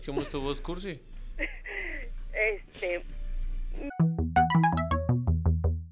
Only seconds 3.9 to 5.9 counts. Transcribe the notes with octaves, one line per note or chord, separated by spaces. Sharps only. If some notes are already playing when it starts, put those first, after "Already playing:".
Already playing: F#5
E3
E2
E2 F#5
E3 B5
G#5
E2 E5
E2 C#5
B2
E2
E2
E2